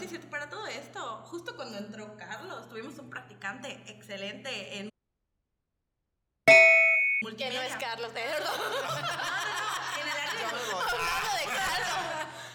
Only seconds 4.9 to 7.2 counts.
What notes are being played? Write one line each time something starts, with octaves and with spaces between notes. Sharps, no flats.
E5 C#7 D#7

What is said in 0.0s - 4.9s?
sí, sí, para todo esto, justo cuando entró Carlos, tuvimos un practicante excelente en que